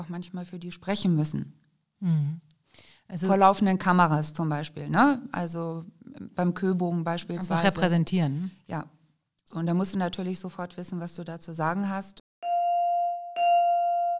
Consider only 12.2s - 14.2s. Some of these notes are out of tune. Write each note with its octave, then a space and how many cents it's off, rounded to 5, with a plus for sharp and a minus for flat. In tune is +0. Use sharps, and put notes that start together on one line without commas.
F5 -5
F5 -10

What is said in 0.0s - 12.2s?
auch manchmal für die sprechen müssen. Mhm. Also Vor laufenden Kameras zum Beispiel, ne? Also beim Köbogen beispielsweise. Einfach repräsentieren. Ja. Und da musst du natürlich sofort wissen, was du da zu sagen hast